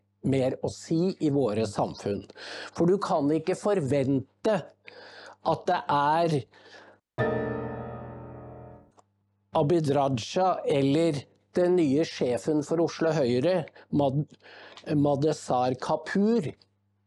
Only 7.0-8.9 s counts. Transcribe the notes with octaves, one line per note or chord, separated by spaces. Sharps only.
E1 A#1 A3 A#3 D#5 A6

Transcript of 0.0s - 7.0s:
mer å si i våre samfunn. For du kan ikke forvente at det er